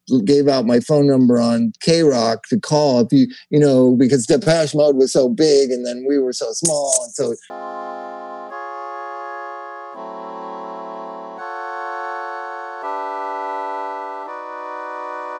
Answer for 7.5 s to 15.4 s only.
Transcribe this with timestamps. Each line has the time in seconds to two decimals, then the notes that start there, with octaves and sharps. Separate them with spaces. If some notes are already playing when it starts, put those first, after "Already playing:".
Already playing: G#3 C4 F4
8.50 F4 G#4 C#5
9.93 F#3 A3 C4 E4
11.37 F4 A4 C#5 F#5
12.82 D4 G4 B4 E5
14.25 D#4 F#4 B4 D5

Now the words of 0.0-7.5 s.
gave out my phone number on KROQ to call if you you know because Depeche Mode was so big and then we were so small, and so